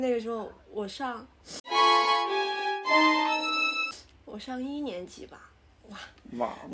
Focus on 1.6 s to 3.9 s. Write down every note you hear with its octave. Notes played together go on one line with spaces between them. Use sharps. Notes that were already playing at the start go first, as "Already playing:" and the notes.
F4 A4 G#5 B5 C#6
G4 G#5
D#4 D#5 A5 C6
E6